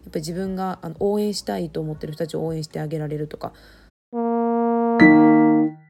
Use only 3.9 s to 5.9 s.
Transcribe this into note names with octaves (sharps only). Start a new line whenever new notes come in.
A#3
D#3 B6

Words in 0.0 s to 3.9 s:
り自分が応援したいと思ってる人たちを応援してあげられるとか